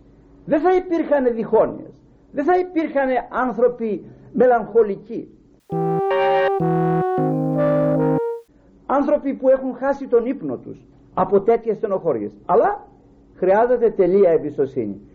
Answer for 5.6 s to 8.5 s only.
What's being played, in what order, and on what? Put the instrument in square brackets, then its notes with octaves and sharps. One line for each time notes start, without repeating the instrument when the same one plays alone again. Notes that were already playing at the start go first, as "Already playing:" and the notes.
[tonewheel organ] E3 [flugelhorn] G4
[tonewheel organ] C#5 G5 A#5
[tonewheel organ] E3 [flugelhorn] F#4
[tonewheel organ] D#3 C4
[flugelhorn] D5
A#4